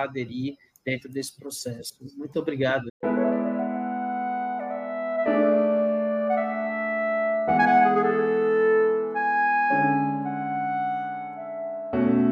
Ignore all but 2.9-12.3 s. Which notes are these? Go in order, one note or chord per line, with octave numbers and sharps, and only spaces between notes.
G#3 B3 E4 A4 B4
C#5
E5
D5
E5
F#5
D5
E5
E5
A3 D4 G#4 D5
F#5
E5
E3 G#3 B3 F#5
G#5
F#5
G#4
G#4
A4
G#5
D3 G#3 C#4
F#5
E5
B2 A3 C#4 F#4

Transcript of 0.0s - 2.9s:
a aderir dentro desse processo. Muito obrigado